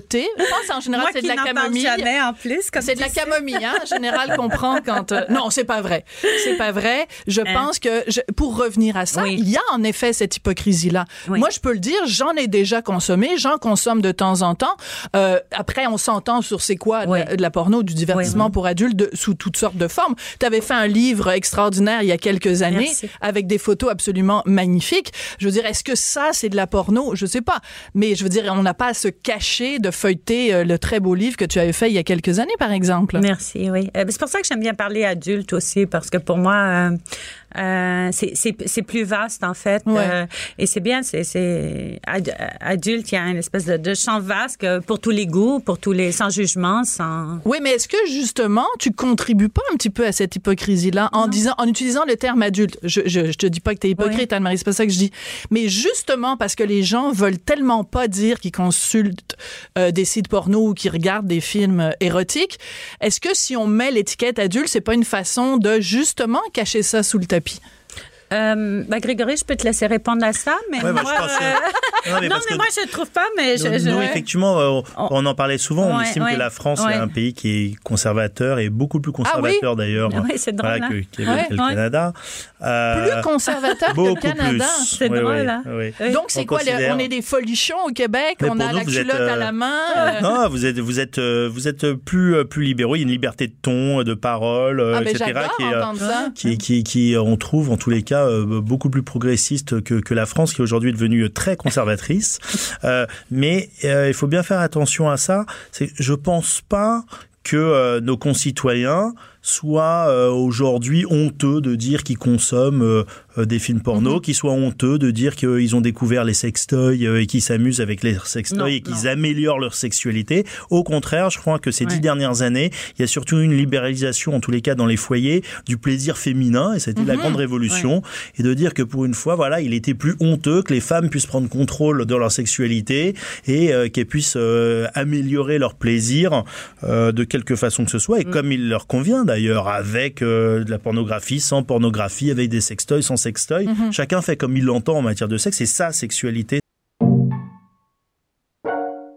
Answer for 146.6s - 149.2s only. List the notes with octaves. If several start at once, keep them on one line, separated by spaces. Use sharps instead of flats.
G#2 C3 F#3 G3 A#3
A5 C#6
D4 A#4 C#5 F5 F#5